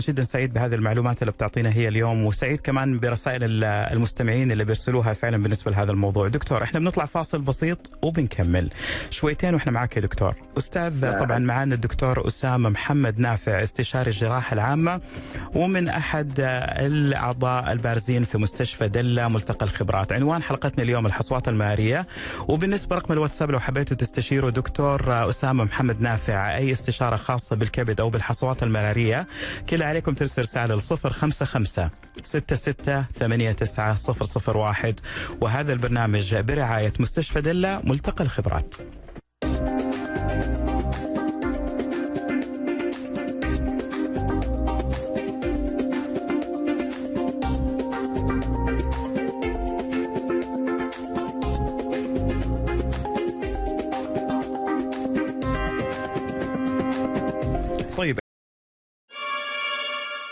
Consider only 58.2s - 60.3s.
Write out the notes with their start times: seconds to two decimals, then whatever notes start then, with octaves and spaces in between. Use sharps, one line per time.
59.13 D5 C#6 D6 F6 G#6